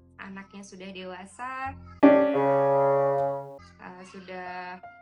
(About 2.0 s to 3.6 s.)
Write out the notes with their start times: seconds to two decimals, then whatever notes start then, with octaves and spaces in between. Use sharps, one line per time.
2.03 C#4 D4 G4
2.34 C#3